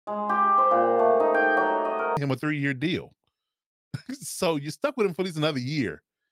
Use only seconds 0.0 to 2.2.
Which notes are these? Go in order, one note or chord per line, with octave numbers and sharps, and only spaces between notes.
G#3
G4
C5
A#2
A3
D#4
G5
F#3
D#5
A#4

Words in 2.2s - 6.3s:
him a three year deal. so you're stuck with him for at least another year.